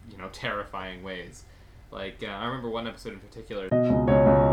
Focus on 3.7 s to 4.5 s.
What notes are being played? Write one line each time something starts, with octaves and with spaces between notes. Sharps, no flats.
B2 D#5
C#2
C#2 C#5
C#2